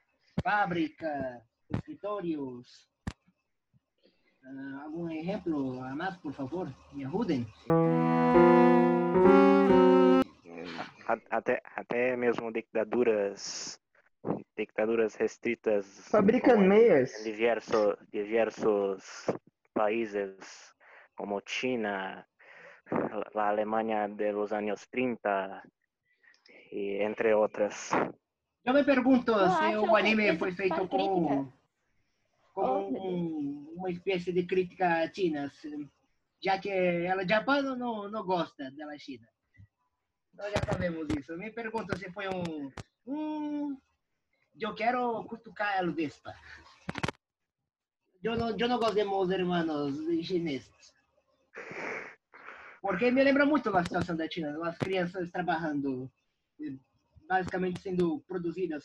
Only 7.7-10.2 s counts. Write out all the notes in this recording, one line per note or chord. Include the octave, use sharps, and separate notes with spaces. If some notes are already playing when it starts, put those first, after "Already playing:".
Already playing: E3
B3
F3
F#3
G3 C#4
F#3 C4